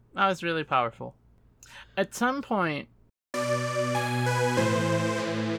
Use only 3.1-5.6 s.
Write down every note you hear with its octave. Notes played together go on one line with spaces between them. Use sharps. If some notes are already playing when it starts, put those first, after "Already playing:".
B2 D5
B2 G#5
B4
A2 E3 C5
A2 E3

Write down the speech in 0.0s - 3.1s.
that was really powerful. At some point